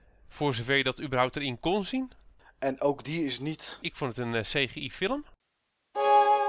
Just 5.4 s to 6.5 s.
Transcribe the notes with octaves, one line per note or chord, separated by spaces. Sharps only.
G#4 C#5 G#5